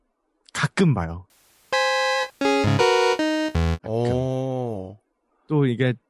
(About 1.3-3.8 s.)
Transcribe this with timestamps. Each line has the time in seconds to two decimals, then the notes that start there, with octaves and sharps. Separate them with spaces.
1.73 C5 G#5 B6
2.41 C#4 G#4
2.64 G#2 C#3
2.79 F#4 A#4 B4
3.19 D#4
3.55 E2